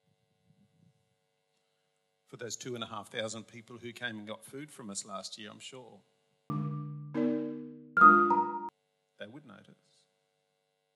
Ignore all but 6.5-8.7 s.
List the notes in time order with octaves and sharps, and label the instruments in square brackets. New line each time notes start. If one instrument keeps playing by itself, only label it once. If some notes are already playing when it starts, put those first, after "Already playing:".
Already playing: [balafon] D3 G#3 D4 [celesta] D6
[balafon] B3 D#4 A#4 D5
[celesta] F6
[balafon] G#3 D4 F4 [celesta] D#6
[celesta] A#5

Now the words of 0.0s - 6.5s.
for those two and a half thousand people who came and got food from us last year, I'm sure